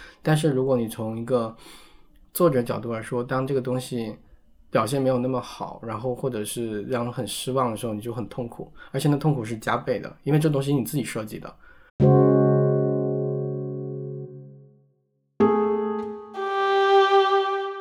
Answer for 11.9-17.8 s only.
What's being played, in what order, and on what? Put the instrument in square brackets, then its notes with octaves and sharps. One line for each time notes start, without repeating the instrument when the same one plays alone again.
[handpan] C#3 G#3 F#4 C5
[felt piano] A3 G#4
[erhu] G4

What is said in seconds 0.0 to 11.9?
但是如果你从一个作者角度来说，当这个东西表现没有那么好，然后或者是让人很失望的时候，你就很痛苦，而且那痛苦是加倍的，因为这东西你自己设计的，